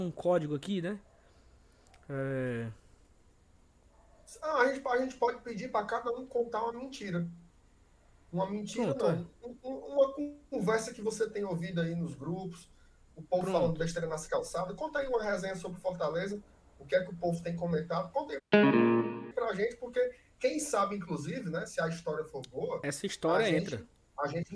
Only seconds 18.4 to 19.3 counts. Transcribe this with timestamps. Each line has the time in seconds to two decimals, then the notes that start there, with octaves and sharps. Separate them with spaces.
18.53 G#3
18.63 C#3
18.73 A#2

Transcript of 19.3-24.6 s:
pra gente, porque quem sabe, inclusive, né, se a história for boa. Essa história a entra. Gente, a gente